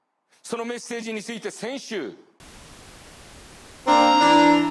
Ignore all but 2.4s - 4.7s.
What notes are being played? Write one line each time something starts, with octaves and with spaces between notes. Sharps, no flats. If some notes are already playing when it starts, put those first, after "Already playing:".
A#3 C4 D4 A#5
E3 D4